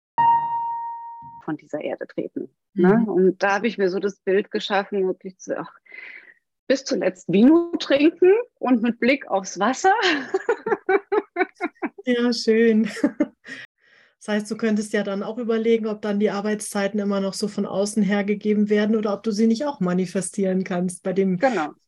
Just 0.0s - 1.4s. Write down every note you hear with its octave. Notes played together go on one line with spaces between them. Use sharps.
A#5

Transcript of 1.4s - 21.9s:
von dieser Erde treten? Ne? Mhm. Ne? Und da habe ich mir so das Bild geschaffen, wirklich zu, ach, bis zuletzt Vino trinken und mit Blick aufs Wasser. ja, schön. Das heißt, du könntest ja dann auch überlegen, ob dann die Arbeitszeiten immer noch so von außen hergegeben werden oder ob du sie nicht auch manifestieren kannst bei dem, genau.